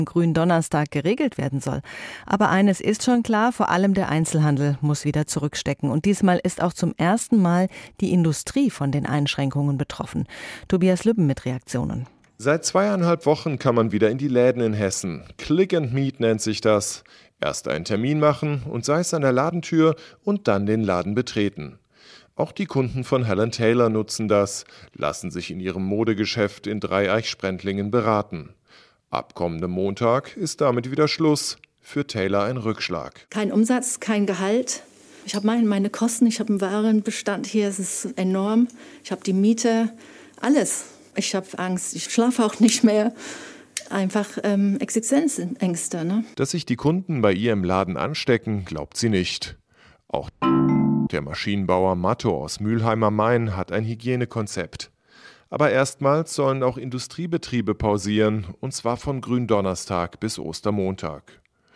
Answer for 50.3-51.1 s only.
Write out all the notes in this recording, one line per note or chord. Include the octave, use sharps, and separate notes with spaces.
D3 G3 C4 E4
A3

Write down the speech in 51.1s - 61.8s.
der Maschinenbauer Matto aus Mülheim am Main hat ein Hygienekonzept. Aber erstmals sollen auch Industriebetriebe pausieren, und zwar von Gründonnerstag bis Ostermontag.